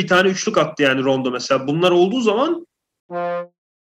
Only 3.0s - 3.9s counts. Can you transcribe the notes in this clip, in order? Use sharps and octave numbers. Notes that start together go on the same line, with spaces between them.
F3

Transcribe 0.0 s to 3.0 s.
bir tane üçlük attı yani Rondo mesela. Bunlar olduğu zaman